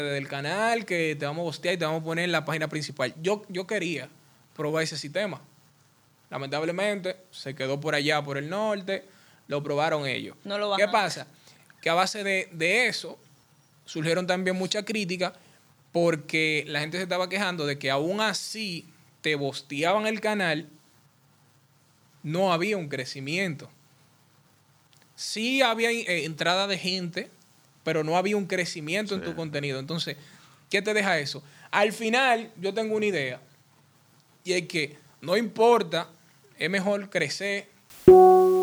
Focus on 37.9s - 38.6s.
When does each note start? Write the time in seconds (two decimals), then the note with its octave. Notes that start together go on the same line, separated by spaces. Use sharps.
38.08 F#4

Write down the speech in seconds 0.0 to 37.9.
del canal que te vamos a hostear y te vamos a poner en la página principal. Yo, yo quería probar ese sistema. Lamentablemente se quedó por allá, por el norte. Lo probaron ellos. No lo ¿Qué pasa? Que a base de, de eso surgieron también muchas críticas porque la gente se estaba quejando de que aún así te bosteaban el canal no había un crecimiento. Sí había eh, entrada de gente, pero no había un crecimiento en tu contenido. Entonces, ¿qué te deja eso? Al final, yo tengo una idea, y es que no importa es mejor crecer